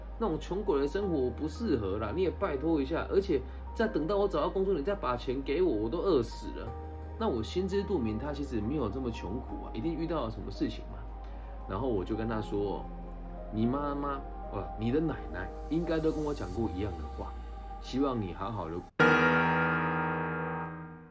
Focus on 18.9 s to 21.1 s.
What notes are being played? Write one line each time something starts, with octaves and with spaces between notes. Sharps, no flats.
E2 D#3 B3 A#4 F6